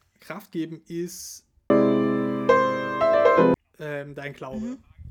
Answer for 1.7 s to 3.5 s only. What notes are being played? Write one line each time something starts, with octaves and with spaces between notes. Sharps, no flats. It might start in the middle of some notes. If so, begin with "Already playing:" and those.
Already playing: C3 G#3 C4 E4 D5
C5
E5
D5
C5
C3 F3 G#3 C4 B4